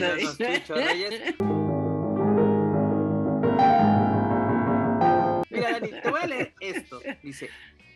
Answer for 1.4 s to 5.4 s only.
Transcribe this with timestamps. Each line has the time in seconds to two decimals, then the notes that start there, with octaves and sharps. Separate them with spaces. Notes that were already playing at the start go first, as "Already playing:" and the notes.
Already playing: G#2 G4
1.50 D#3
1.67 G#1
1.85 D#3
2.02 G#1
2.16 G#2 G4
2.27 G#4
2.37 G#2 A#4
2.56 D#3
2.72 G#1
2.91 D#3
3.08 G#1
3.25 G#1
3.43 A#1 A#4
3.59 A#1 G5
3.70 F5
3.79 G#2
3.96 A#1
4.13 A#1
4.30 A#1
4.49 A#1
4.67 A#1
4.83 A#1
5.01 F3 G5
5.19 F3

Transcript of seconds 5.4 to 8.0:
Mira, Dani, te voy a leer esto. Dice,